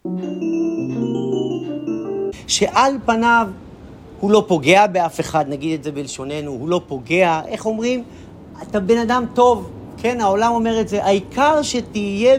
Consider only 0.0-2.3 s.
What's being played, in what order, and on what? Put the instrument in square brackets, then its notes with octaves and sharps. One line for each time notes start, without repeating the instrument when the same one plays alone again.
[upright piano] F#3
[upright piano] D4 [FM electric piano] F4
[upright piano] A3 [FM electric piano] E4
[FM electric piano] E4
[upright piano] F4
[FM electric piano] E4
[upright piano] C3 [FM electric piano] E4
[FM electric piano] E4
[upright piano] A#3
[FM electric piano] F#4
[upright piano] F3 [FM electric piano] G4
[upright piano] D#4 [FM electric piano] F#4
[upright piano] E3 [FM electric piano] F4
[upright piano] D4
[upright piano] A3 [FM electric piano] E4
[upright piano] G4